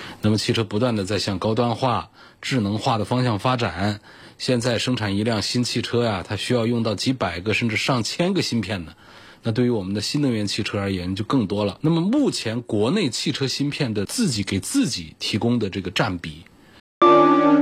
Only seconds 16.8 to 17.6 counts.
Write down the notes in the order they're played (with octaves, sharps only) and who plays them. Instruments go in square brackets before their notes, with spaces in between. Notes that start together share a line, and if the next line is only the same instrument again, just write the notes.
[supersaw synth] D#3 C#4 D4 [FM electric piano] F4 D5 [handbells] D6